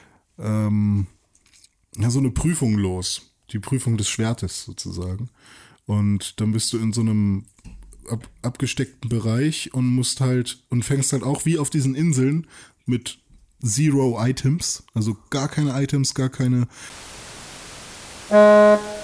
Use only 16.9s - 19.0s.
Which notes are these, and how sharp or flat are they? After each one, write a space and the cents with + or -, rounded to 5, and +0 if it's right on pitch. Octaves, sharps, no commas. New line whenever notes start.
G#3 +15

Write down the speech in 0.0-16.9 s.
ähm, ja, so eine Prüfung los. Die Prüfung des Schwertes sozusagen. Und dann bist du in so einem ab, abgesteckten Bereich und musst halt und fängst halt auch wie auf diesen Inseln mit Zero Items, also gar keine Items, gar keine